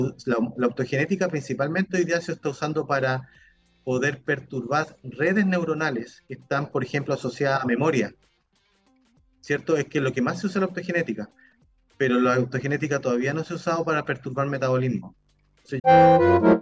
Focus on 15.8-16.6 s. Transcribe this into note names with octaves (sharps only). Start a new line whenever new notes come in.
E3 C5 G5
F#2 F4 B4
F3 F#3 G#3 A3 E4 A#4